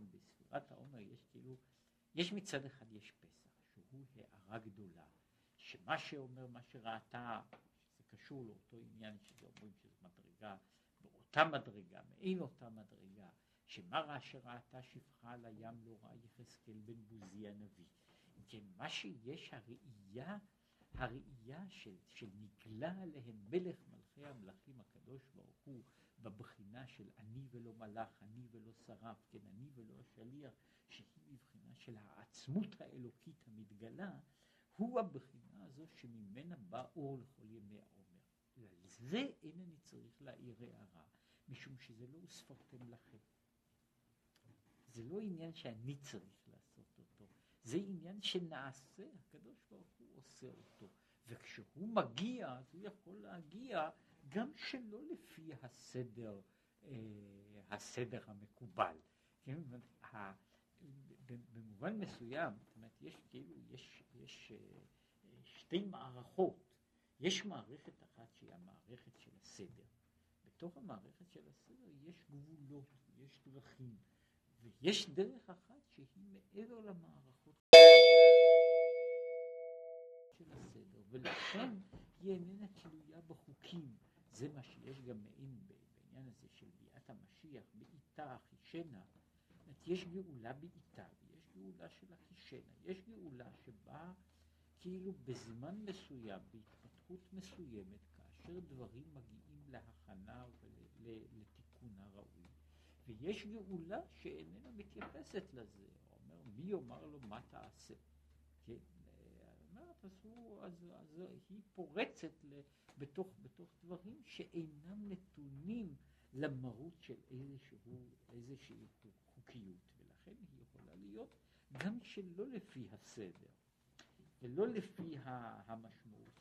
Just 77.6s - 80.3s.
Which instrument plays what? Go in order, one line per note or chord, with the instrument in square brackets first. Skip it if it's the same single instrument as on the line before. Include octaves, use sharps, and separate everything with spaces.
[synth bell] B4 E5 C#7